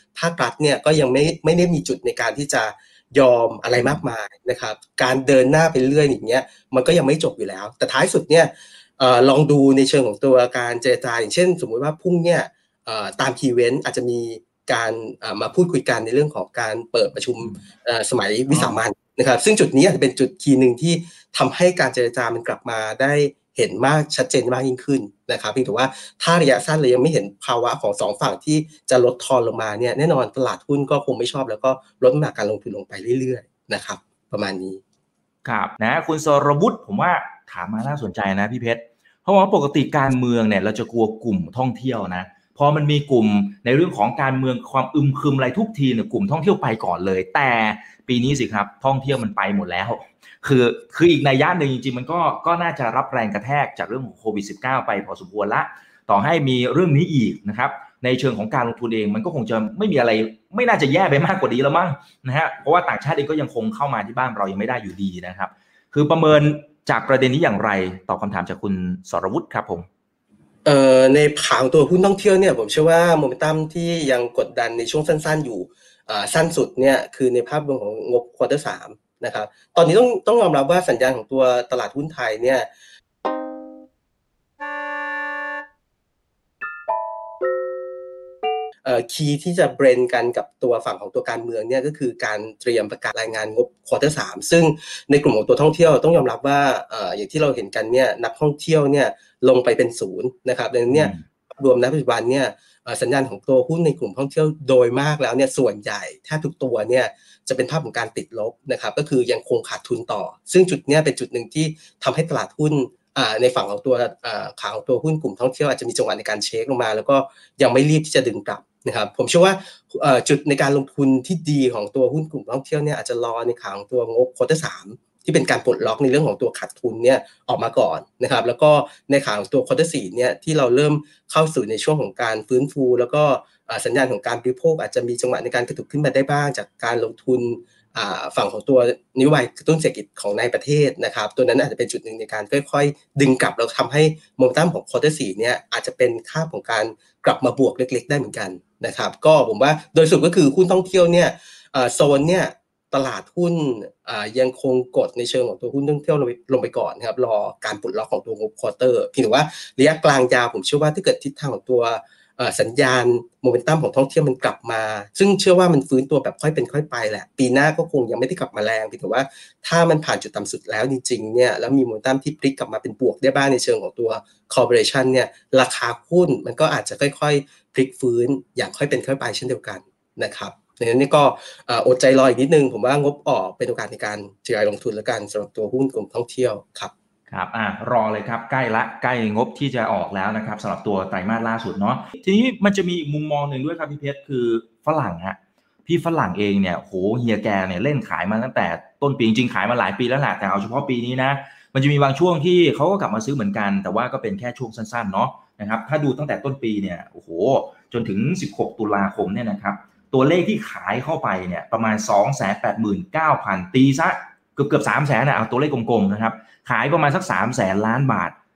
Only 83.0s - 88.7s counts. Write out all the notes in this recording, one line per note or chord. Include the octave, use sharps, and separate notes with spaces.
C4 D#4
D4 C#5 D5
D#6 F6 A6 E7
D#5 E5 A5 B5
F#4 C5 E6 A#6
A4 F#5 D7 F7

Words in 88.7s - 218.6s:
key ที่จะ blend กันกับตัวฝั่งของตัวการเมืองเนี่ยก็คือการเตรียมประกาศรายงานงบ quarter สามซึ่ง ในกลุ่มของตัวท่องเที่ยวต้องยอมรับว่าอย่างที่เราเห็นกันเนี่ยนักท่องเที่ยวเนี่ยลงไปเป็นศูนย์นะครับดังนั้นเนี่ยรวมณปัจจุบันเนี่ยสัญญาณของตัวหุ้นในกลุ่มท่องเที่ยวโดยมากแล้วเนี่ยส่วนใหญ่แทบทุกตัวเนี่ยจะเป็นภาพของการติดลบนะครับก็คือยังคงขาดทุนต่อซึ่งจุดนี้เป็นจุดหนึ่งที่ทำให้ตลาดหุ้นในฝั่งของตัว ขาของตัวหุ้นกลุ่มท่องเที่ยวอาจจะมีจังหวะในการ shake ลงมา แล้วก็ ยังไม่รีบที่จะดึงกลับนะครับผมเชื่อว่า จุดในการลงทุนที่ดีของตัวหุ้นกลุ่มท่องเที่ยวเนี่ยอาจจะรอในขาของตัวงบ quarter สาม ที่เป็นการปลดล็อกในเรื่องของตัวขาดทุนเนี่ยออกมาก่อนนะครับ แล้วก็ ในขาของตัว quarter สี่เนี่ยที่เราเริ่ม เข้าสู่ในช่วงของการฟื้นฟู แล้วก็สัญญาณของการบริโภคอาจจะมีจังหวะในการกระตุกขึ้นมาได้บ้าง จากการลงทุนฝั่งของตัวนโยบายกระตุ้นเศรษฐกิจของในประเทศนะครับ ตัวนั้นอาจจะเป็นจุดหนึ่งในการค่อย ๆ ดึงกลับแล้วทำให้ โมเมนตัมของ quarter สี่เนี่ยอาจจะเป็นขาของการ กลับมาบวกเล็ก ๆ ได้เหมือนกันนะครับ ก็ผมว่าโดยสุดก็คือหุ้นท่องเที่ยวเนี่ยโซนเนี่ยตลาดหุ้นยังคงกดในเชิงของตัวหุ้นท่องเที่ยว ลงไปก่อนครับรอการปลดล็อกของตัวงบ quarter เพียงแต่ว่า ระยะกลางยาวผมเชื่อว่าถ้าเกิดทิศทางของตัวสัญญาณโมเมนตัมของท่องเที่ยวมันกลับมาซึ่งเชื่อว่ามันฟื้นตัวแบบค่อยเป็นค่อยไปแหละ ปีหน้าก็คงยังไม่ได้กลับมาแรงเพียงแต่ว่าถ้ามันผ่านจุดต่ำสุดแล้วจริงๆเนี่ยแล้วมีโมเมนตัมที่พลิกกลับมาเป็นบวกได้บ้างในเชิงของตัว corporation เนี่ย ราคาหุ้นมันก็อาจจะค่อยๆพลิกฟื้นอย่างค่อยเป็นค่อยไปเช่นเดียวกันนะครับ ดังนั้นนี่ก็อดใจรออีกนิดนึง ผมว่างบออกเป็นโอกาสในการทยอยลงทุนและกันสำหรับตัวหุ้นกลุ่มท่องเที่ยวครับครับอ่ารอเลยครับใกล้ละใกล้งบที่จะออกแล้วนะครับสำหรับตัวไตรมาสล่าสุดเนาะทีนี้มันจะมีอีกมุมมองหนึ่งด้วยครับพี่เพชรคือฝรั่งฮะพี่ฝรั่งเองเนี่ยโหเฮียแกเนี่ยเล่นขายมาตั้งแต่ต้นปีจริงๆขายมาหลายปีแล้วแหละแต่เอาเฉพาะปีนี้นะมันจะมีบางช่วงที่เขาก็กลับมาซื้อเหมือนกัน แต่ว่าก็เป็นแค่ช่วงสั้นๆเนาะนะครับถ้าดูตั้งแต่ต้นปีเนี่ยโอ้โหจนถึง 16 ตุลาคมเนี่ยนะครับ ตัวเลขที่ขายเข้าไปเนี่ยประมาณ 2 8 9 0 0 0 ตีซะ เกือบเกือบสามแสนนะเอาตัวเลขกลมๆนะครับ ขายประมาณสัก3 0 0แสนล้านบาท